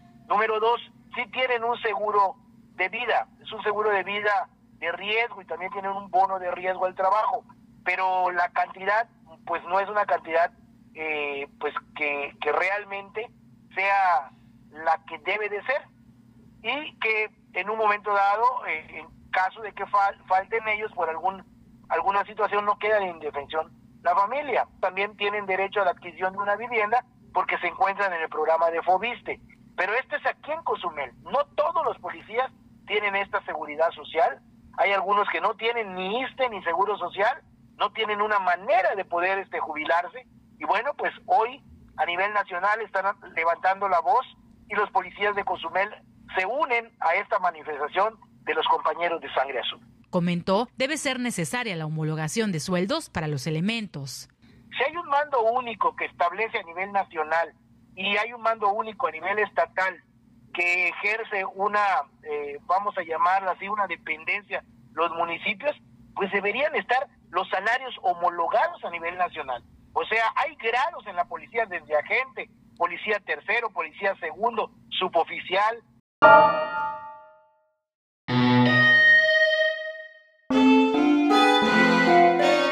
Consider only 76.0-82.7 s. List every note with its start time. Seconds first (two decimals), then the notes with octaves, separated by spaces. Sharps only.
76.22 D#5 A5 D6 F6
78.29 B2
78.67 D#5
80.50 C4 A4
80.94 D4 F4 F#5
81.30 G4 G#4 B4 G5 G#5 A6
81.62 F3 A3 C4 B4
82.07 F4 F5 F#5
82.39 C#4 D#4 C#5 D5